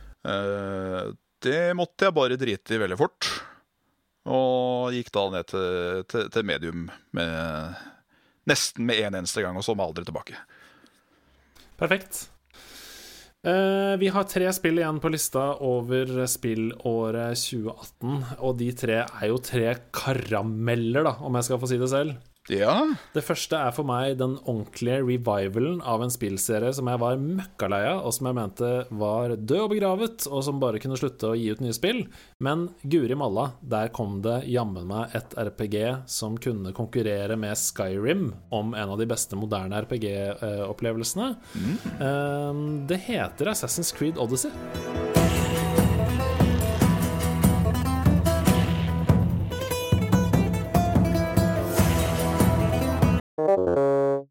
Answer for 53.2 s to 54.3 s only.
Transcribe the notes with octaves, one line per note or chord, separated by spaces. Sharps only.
D#3
G3
F#2
F2
C#3